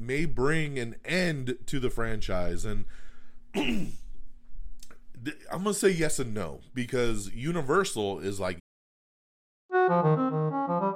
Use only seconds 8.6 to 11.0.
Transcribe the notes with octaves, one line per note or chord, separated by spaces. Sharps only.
F#4
F3
D#3
C4
D#3
C#4
F3
G3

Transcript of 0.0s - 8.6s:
may bring an end to the franchise, and I'm gonna say yes and no because Universal is like,